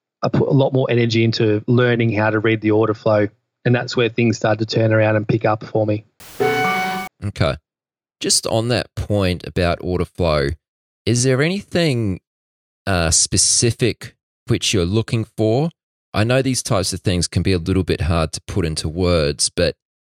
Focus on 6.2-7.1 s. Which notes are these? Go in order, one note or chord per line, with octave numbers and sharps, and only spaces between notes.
B2 C#4 A4 F#5
F#3 G3 D6